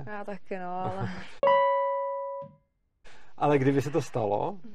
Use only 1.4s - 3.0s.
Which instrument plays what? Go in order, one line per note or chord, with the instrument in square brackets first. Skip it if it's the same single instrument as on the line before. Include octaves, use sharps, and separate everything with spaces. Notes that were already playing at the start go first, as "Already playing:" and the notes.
[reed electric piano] C#5 B5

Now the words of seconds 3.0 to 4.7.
ale kdyby se to stalo,